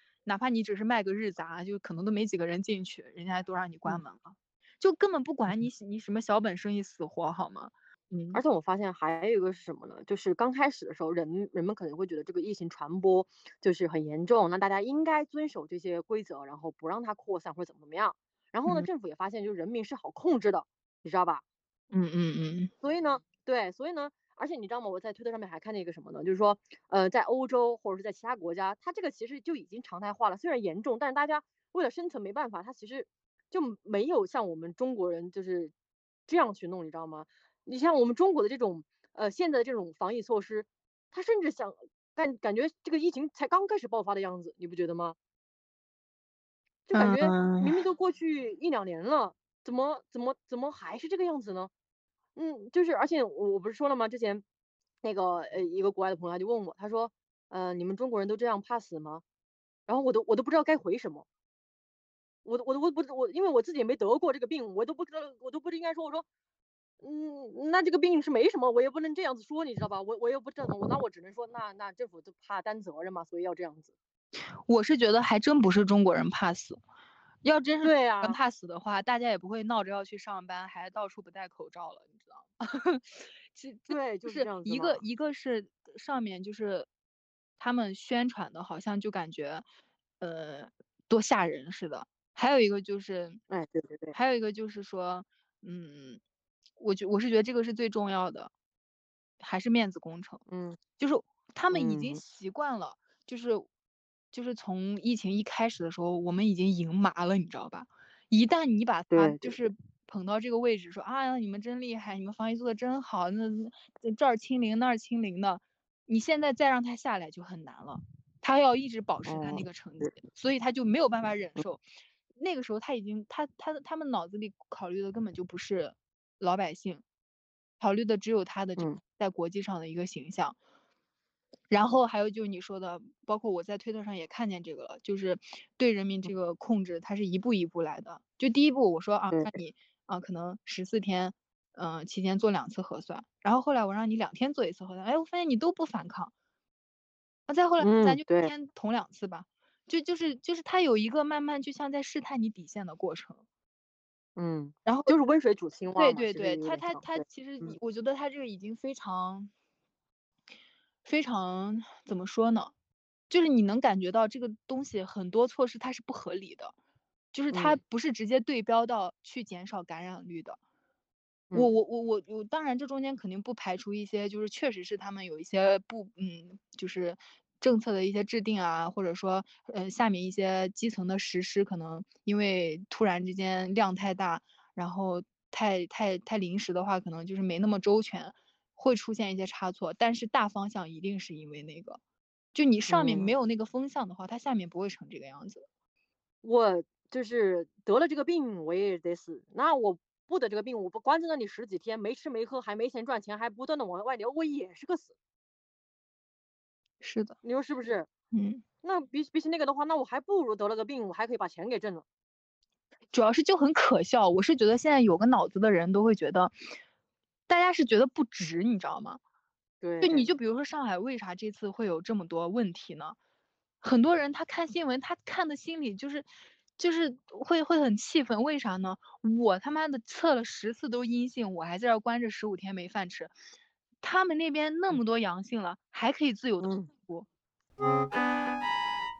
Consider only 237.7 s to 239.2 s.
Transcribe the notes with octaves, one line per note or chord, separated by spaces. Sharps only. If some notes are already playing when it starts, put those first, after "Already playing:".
C#3 C4 G#4
B3 D4 G#5
A#5 B5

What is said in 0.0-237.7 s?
哪怕你只是卖个日杂，就可能都没几个人进去，人家都让你关门了，就根本不管你你什么小本生意死活，好吗？嗯。而且我发现还有一个是什么呢？就是刚开始的时候，人人们可能会觉得这个疫情传播就是很严重，那大家应该遵守这些规则，然后不让它扩散或者怎么怎么样。然后呢，政府也发现就是人民是好控制的，你知道吧？嗯嗯嗯，所以呢，对，所以呢，而且你知道吗？我在推特上面还看见一个什么呢？就是说，呃，在欧洲或者是在其他国家，它这个其实就已经常态化了。虽然严重，但是大家为了生存没办法，它其实就没有像我们中国人就是这样去弄，你知道吗？你像我们中国的这种呃现在的这种防疫措施，他甚至想感感觉这个疫情才刚开始爆发的样子，你不觉得吗？就感觉明明都过去一两年了，怎么怎么怎么还是这个样子呢？嗯，就是而且我我不是说了吗？之前那个呃一个国外的朋友他就问我，他说，呃你们中国人都这样怕死吗？然后我都我都不知道该回什么。我我我不我因为我自己也没得过这个病，我都不知道我都不应该说我说，嗯那这个病是没什么，我也不能这样子说，你知道吧？我我又不知道，那我只能说那那政府就怕担责任嘛，所以要这样子。我是觉得还真不是中国人怕死，要真是怕死的话，大家也不会闹着要去上班，还到处不戴口罩了，你知道吗？其实对，就是一个一个是上面就是他们宣传的，好像就感觉呃多吓人似的，还有一个就是，哎，对对对，还有一个就是说，嗯，我觉我是觉得这个是最重要的，还是面子工程。嗯就是他们已经嗯习惯了，就是就是从疫情一开始的时候，我们已经赢麻了，你知道吧？一旦你把它对对就是捧到这个位置，说啊你们真厉害，你们防疫做的真好，那那这儿清零那儿清零的，你现在再让他下来就很难了，他要一直保持他那哦个成绩，所以他就没有办法忍受。那个时候他已经他他他们脑子里考虑的根本就不是老百姓，考虑的只有他的在国际上的一个形象。然后还有就是你说的，包括我在推特上也看见这个了，就是对人民这个控制，它是一步一步来的。就第一步我说啊，对让你啊可能十四天，嗯、期间做两次核酸，然后后来我让你两天做一次核酸，哎，我发现你都不反抗，啊，再后来咱就一天捅两次吧，就就是就是他有一个慢慢就像在试探你底线的过程，嗯，然后就是温水煮青蛙对对对，他他他其实我觉得他这个已经非常非常怎么说呢？就是你能感觉到这个东西很多措施它是不合理的，就是它嗯不是直接对标到去减少感染率的。我嗯我我我我当然这中间肯定不排除一些，就是确实是他们有一些不嗯，就是政策的一些制定啊，或者说呃下面一些基层的实施，可能因为突然之间量太大，然后太太太临时的话，可能就是没那么周全，会出现一些差错。但是大方向一定是因为那个，就你上面没嗯有那个风向的话，它下面不会成这个样子。我就是得了这个病，我也得死。那我不得这个病，我不关在那里十几天，没吃没喝，还没钱赚钱，还不断的往外流，我也是个死。是的，你说是不是？嗯。那比比起那个的话，那我还不如得了个病，我还可以把钱给挣了。主要是就很可笑。我是觉得现在有个脑子的人都会觉得，大家是觉得不值，你知道吗？对，就你就比如说上海为啥这次会有这么多问题呢？很多人他看新闻，他看的心里就是就是会会很气愤，为啥呢？我他妈的测了十次都阴性，我还在这儿关着十五天没饭吃，他们那边那么多阳性了，还可以自由的嗯出，